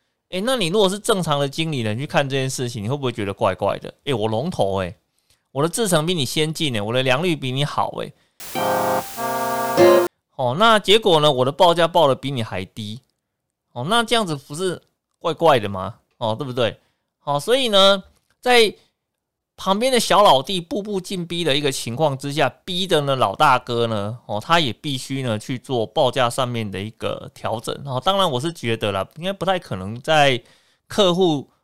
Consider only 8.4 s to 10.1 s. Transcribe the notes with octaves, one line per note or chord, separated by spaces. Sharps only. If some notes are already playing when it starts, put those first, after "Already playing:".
G#2 C3 F3 G5
C3 A#3
G#3 C4 F4 C5 C#5 D#5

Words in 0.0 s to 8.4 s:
诶，那你如果是正常的经理人去看这件事情，你会不会觉得怪怪的？诶，我龙头诶，我的制程比你先进诶，我的良率比你好诶。